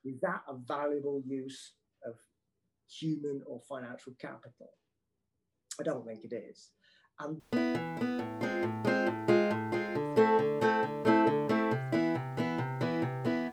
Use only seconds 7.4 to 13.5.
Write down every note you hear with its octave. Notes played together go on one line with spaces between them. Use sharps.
B3 E4
E3
B3 E4
A2
G#3 C4 F4
A2
G#3 C4 F4
A2
G#3 C4 F4
A2
G#3 C4 F4
D3
A3 C4 E4 A4
D3
A3 C4 E4 A4
D3
A3 C4 E4 A4
D3
A3 C4 E4 A4
C3
E3 B3 E4
C3
E3 B3 E4
C3
E3 B3 E4
C3
E3 B3 E4